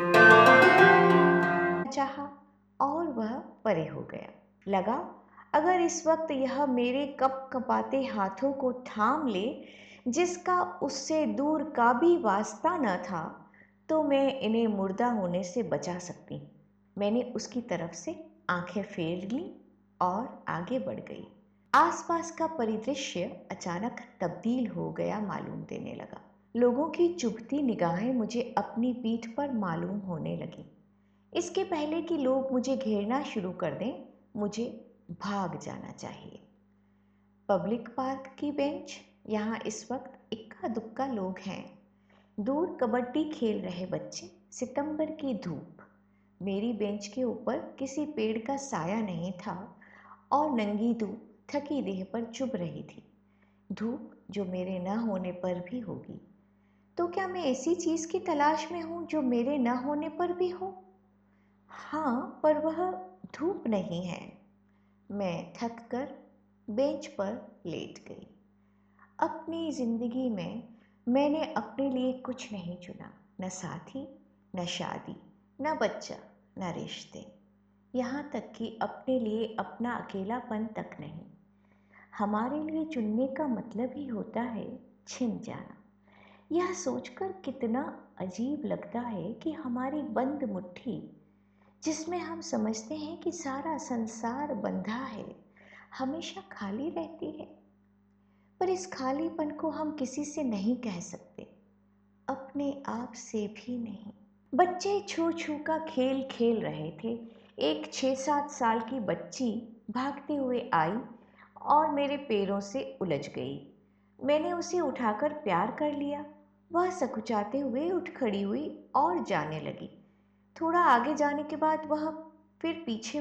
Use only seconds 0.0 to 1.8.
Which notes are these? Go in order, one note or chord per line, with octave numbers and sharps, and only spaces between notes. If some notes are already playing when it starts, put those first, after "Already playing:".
Already playing: F3
A#2 A3
A#3
A#2 C4
F#4
F3 G4
F#2
F3